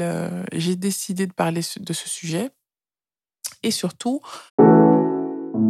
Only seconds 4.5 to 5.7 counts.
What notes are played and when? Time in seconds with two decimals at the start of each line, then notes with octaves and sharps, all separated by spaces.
4.58 E3 A3 C#4 F#4 A4
5.54 A2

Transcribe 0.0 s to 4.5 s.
euh, j'ai décidé de parler de ce sujet et surtout